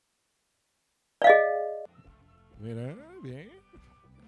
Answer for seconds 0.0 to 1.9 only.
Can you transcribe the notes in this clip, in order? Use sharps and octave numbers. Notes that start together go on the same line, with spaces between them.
G#4 D5 D#5 F5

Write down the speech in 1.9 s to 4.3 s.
Mira, bien.